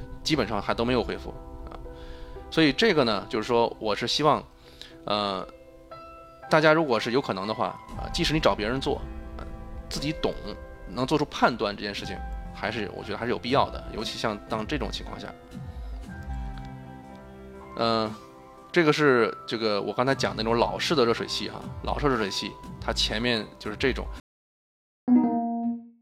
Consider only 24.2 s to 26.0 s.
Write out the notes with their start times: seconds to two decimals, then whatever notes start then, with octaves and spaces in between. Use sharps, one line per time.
25.08 B3
25.16 D#4
25.24 A#3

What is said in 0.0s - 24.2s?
基本上还都没有恢复啊，所以这个呢，就是说我是希望，呃，大家如果是有可能的话啊，即使你找别人做，自己懂能做出判断这件事情，还是我觉得还是有必要的，尤其像当这种情况下，嗯。这个是这个我刚才讲那种老式的热水器哈，老式热水器，它前面就是这种